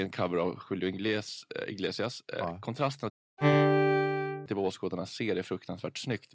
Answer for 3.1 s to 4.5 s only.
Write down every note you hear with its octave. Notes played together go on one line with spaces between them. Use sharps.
D3 G4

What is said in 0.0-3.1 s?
en cover av Julio Iglesias. Eh, Iglesias. Eh, Kontrasterna